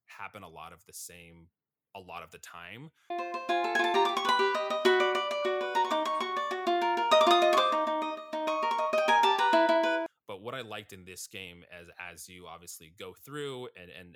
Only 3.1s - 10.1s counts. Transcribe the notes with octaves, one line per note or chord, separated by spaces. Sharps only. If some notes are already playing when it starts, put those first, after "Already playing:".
Already playing: F4
C5
C5
F4 G#5
A4
G#5
F4 A5
G4 A#5
D6
G4
C#6
B4 B5
G4
D#5
D#5
F#4 B5
D5
D5
D5
F#4
B4
F#4 A#5
C#6
D#4 D6
D#4 C#6
F#4 C#6
D5
F#4
F4
A#4
A#4
D#5 D#6
D6
F4 D#6
D#5
C#6
C5 D6
D#4
D#4
D#5
D#5
D#4
D#5 C#6
A#4
C#6
D#5
D#5 G5
A#4 G#5
G4 A5
B4 A#5
E4
E4
B4